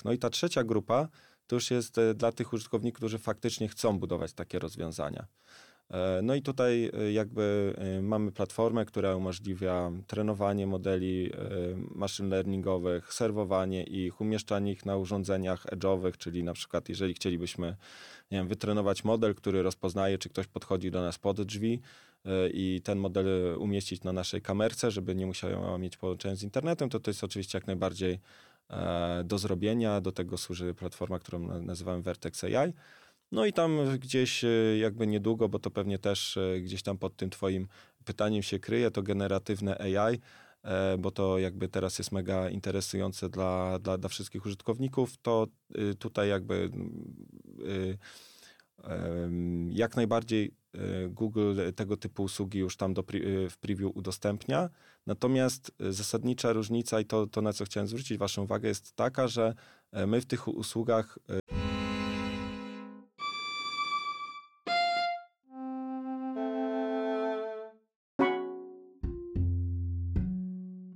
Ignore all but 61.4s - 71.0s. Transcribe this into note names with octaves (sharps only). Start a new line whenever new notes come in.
G1 E2 G#3 C4 B4
D6
F5
C4
A3
C#4 F#4 F#5 B5 C#6
F4
F2
F#3